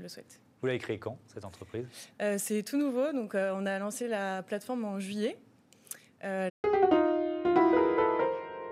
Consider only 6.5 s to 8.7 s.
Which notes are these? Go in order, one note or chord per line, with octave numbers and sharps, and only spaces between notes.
G#4
G4
F#4
D#4 F4
F4
E4 F#4
B4
G#4 A#4
A4 B4
A#4 C5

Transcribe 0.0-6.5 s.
le souhaitent. Vous l'avez créé quand, cette entreprise? C'est tout nouveau, donc on a lancé la plateforme en juillet. Euh,